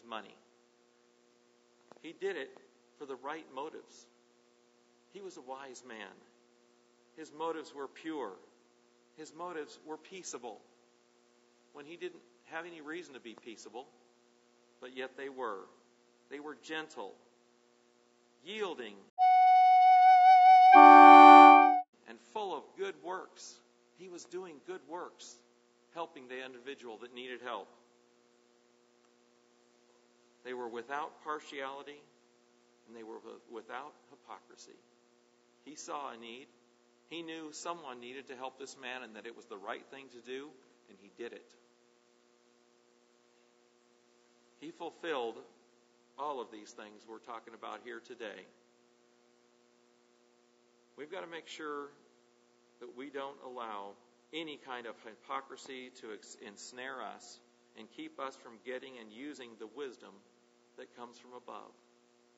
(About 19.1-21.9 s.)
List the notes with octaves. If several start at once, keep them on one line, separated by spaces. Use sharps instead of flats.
F#5
D4 F#4 G5